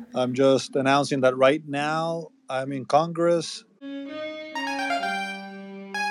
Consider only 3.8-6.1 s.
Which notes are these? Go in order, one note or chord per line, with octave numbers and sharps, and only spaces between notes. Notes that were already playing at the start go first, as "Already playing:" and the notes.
Already playing: C#4
D#4
C#4 A#5
G#5
G5
F5
G3 G5
G#5